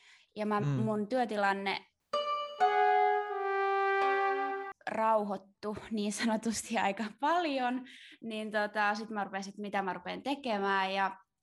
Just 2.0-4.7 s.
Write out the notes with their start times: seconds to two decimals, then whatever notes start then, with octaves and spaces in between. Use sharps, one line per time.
2.13 D5
2.60 G#4 F#5
3.31 G4
4.02 C#4